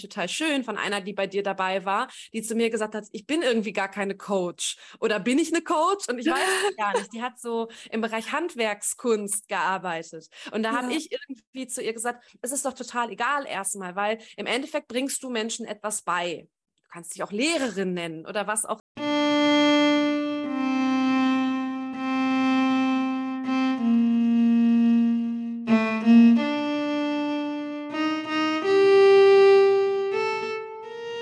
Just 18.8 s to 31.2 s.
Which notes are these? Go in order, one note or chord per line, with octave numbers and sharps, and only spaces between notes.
D4
C4
C4
C4
A#3
A3
A#3
D4
D#4
D#4
G4
A4
A#4